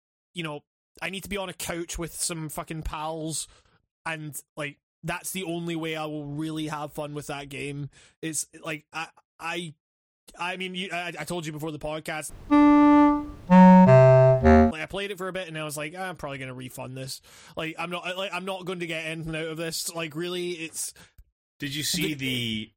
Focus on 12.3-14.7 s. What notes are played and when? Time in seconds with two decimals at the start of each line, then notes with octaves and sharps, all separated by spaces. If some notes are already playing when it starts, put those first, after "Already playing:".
12.51 D4
13.51 F#3
13.87 C3
14.43 D#2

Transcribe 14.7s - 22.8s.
Like, I played it for a bit, and I was like, "Ah, I'm probably going to refund this. Like, I'm not, like, I'm not going to get anything out of this. Like, really, it's Did you see the-?